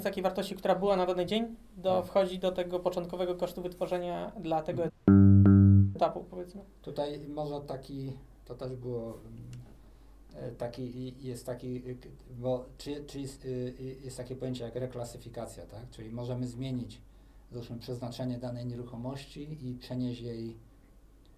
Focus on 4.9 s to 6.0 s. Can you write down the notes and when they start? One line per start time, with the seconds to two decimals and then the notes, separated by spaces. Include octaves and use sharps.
5.08 G2
5.46 G2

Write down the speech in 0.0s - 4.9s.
z takiej wartości, która była na dany dzień, do, Tak. wchodzi do tego początkowego kosztu wytworzenia dla tego Mhm.